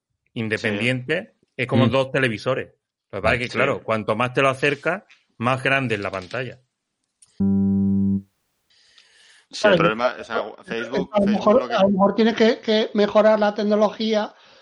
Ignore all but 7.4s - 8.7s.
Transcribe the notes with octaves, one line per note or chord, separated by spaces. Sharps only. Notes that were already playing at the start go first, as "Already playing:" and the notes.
Already playing: G2 G3